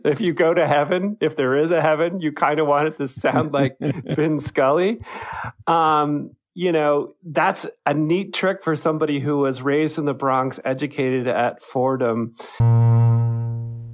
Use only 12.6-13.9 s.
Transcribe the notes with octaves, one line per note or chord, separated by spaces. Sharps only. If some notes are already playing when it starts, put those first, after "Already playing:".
Already playing: A#2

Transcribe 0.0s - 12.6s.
If you go to heaven, if there is a heaven, you kind of want it to sound like Vin Scully. Um, you know, that's a neat trick for somebody who was raised in the Bronx, educated at Fordham,